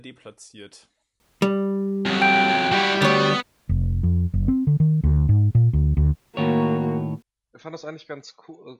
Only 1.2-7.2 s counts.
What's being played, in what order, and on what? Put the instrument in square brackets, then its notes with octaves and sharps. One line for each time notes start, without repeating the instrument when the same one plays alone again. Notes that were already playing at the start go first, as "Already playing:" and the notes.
[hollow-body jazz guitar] G3
[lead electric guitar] F2 F#3
[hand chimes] G5 G6 D7
[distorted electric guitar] G3 [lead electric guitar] E4 F#4
[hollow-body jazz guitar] D2 C#5 [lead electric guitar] B3
[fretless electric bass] F1
F2
F#1
C4
D3
D#3
D2
G#2
A#2
D2
D2
[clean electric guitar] A2 D#3 C#5 [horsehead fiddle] A#3 F#4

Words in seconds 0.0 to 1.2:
deplatziert.